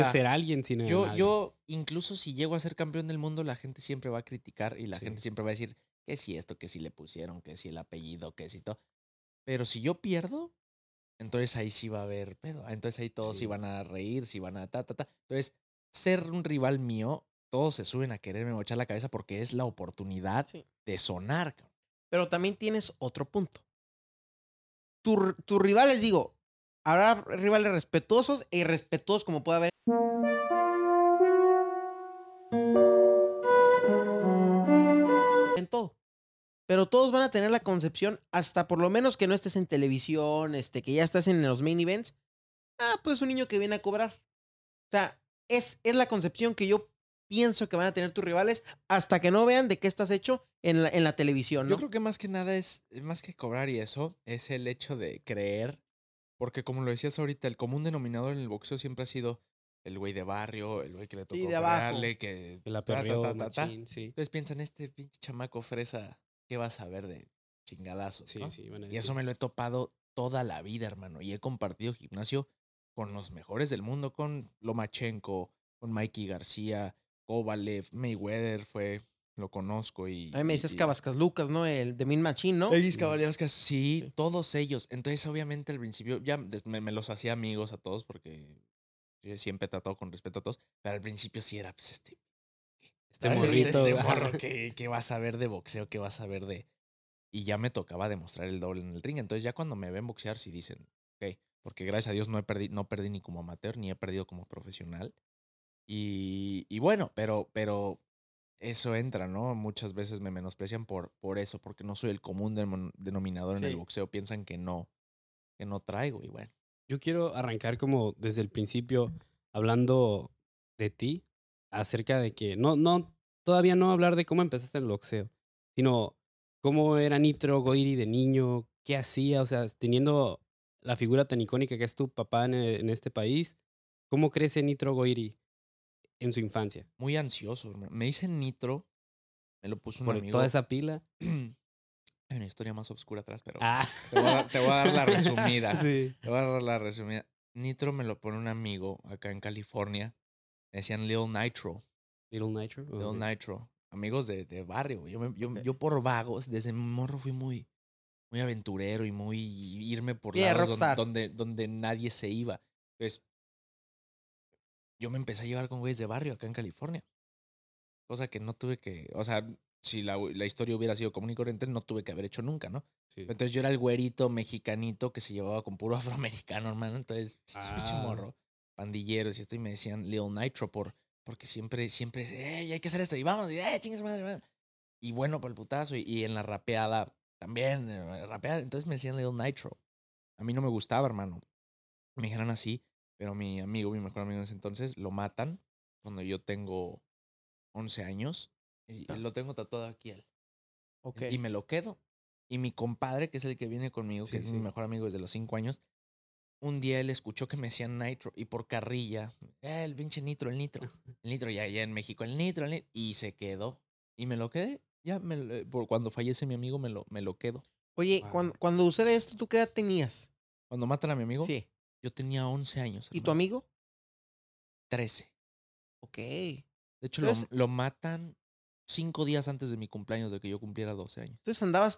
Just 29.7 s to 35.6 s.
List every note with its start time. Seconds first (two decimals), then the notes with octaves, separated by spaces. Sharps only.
29.87 A#3
30.23 D5
30.50 F4
31.20 F#4
32.52 A#3
32.74 F#4 D5
33.45 B4
33.87 G#3
34.21 F#3
34.66 D4
35.07 B4